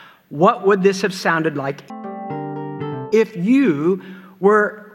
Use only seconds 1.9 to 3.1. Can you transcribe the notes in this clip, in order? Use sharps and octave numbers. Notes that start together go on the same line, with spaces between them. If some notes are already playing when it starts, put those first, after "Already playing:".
Already playing: A3 C4
G3
D3 A#4
A#4
D3 A4
C3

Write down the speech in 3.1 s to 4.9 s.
if you were